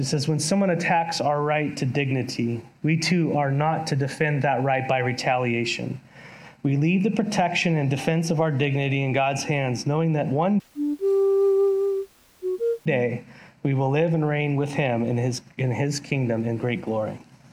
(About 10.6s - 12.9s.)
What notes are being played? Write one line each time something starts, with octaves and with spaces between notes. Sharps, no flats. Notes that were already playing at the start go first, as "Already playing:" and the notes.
D4
G4
F#4
A#4